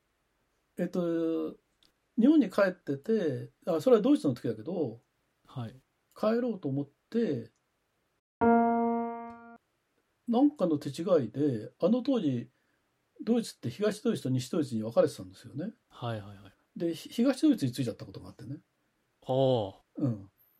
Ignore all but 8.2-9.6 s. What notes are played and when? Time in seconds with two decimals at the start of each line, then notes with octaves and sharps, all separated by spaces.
8.41 A#3